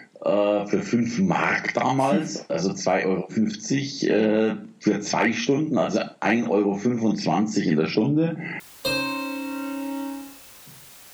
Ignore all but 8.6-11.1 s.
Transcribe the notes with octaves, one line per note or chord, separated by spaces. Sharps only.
C#4 D#4 C5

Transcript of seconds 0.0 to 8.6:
äh, für 5 Mark damals, also 2,50 Euro äh, für zwei Stunden, also 1,25 Euro in der Stunde,